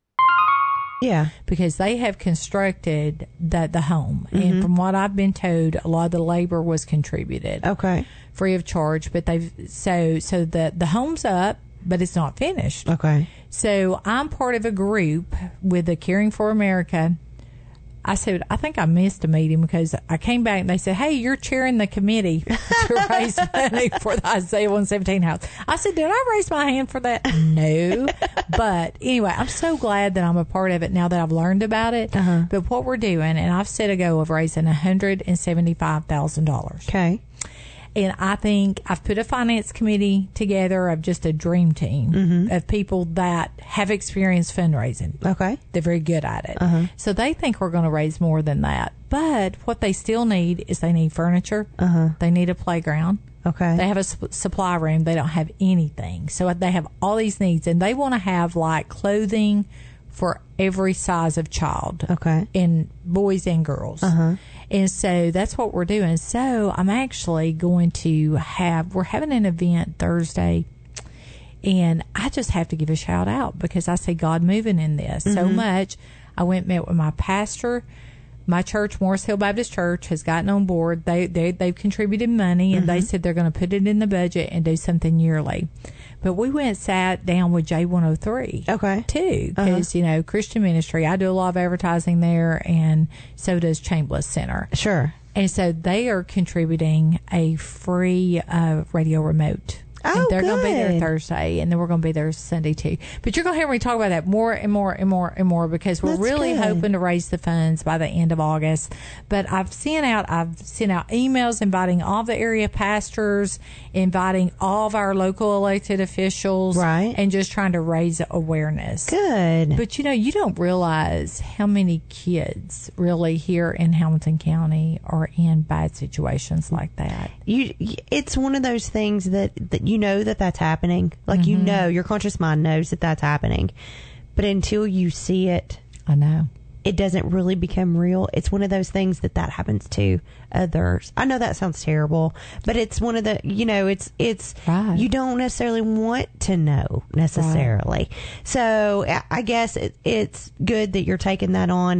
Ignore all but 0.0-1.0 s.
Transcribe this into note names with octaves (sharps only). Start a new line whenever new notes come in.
C6
F6
D#6
C#6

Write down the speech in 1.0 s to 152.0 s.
Yeah. Because they have constructed the, the home. Mm-hmm. And from what I've been told, a lot of the labor was contributed Okay. free of charge. But they've, so, so the, the home's up, but it's not finished. Okay. So I'm part of a group with the Caring for America. I said, I think I missed a meeting because I came back and they said, Hey, you're chairing the committee to raise money for the Isaiah 117 house. I said, Did I raise my hand for that? No. but anyway, I'm so glad that I'm a part of it now that I've learned about it. Uh-huh. But what we're doing, and I've set a goal of raising $175,000. Okay. And I think I've put a finance committee together of just a dream team mm-hmm. of people that have experienced fundraising. Okay. They're very good at it. Uh-huh. So they think we're going to raise more than that. But what they still need is they need furniture. Uh-huh. They need a playground. Okay. They have a sup- supply room. They don't have anything. So uh, they have all these needs and they want to have like clothing for every size of child. Okay. And boys and girls. Uh-huh. And so that's what we're doing. So I'm actually going to have, we're having an event Thursday and I just have to give a shout out because I see God moving in this so mm-hmm. much. I went and met with my pastor. My church, Morris Hill Baptist Church, has gotten on board. They, they they've contributed money, and they said they're going to put it in the budget and do something yearly. But we went and sat down with J one hundred three, Okay. too, because you know Christian ministry. I do a lot of advertising there, and so does Chambliss Center. Sure. And so they are contributing a free uh, radio remote. Oh, and they're going to be there. Thursday, and then we're going to be there Sunday too. But you're going to hear me talk about that more and more and more and more because we're That's really good. hoping to raise the funds by the end of August. But I've sent out I've sent out emails inviting all the area pastors, inviting all of our local elected officials, Right. and just trying to raise awareness. Good. But you know, you don't realize how many kids really here in Hamilton County are in bad situations like that. you it's one of those things that that you know that that's happening. Like you mm-hmm. know your conscious mind knows that that's happening. But until you see it I know. It doesn't really become real. It's one of those things that that happens to others. I know that sounds terrible but it's one of the you know it's it's Right. you don't necessarily want to know necessarily. So I- i guess it, it's good that you're taking that on.